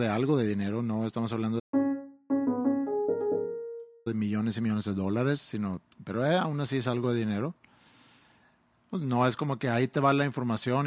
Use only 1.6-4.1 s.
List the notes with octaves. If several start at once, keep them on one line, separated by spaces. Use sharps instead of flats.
C#4
C#4
B3
C#4
G#4
A#4
G#4
A#4